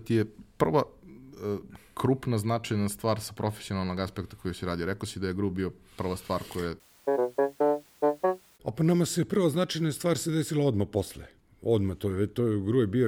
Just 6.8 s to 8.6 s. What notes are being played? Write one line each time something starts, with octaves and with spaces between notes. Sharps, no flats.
C#3
B2
C#3
D3
D3
F#3